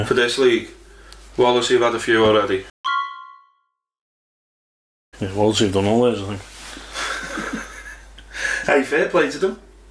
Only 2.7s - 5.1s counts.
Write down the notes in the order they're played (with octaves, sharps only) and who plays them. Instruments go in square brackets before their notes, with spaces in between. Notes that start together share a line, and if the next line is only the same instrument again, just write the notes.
[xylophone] C6 C#6 F6 B6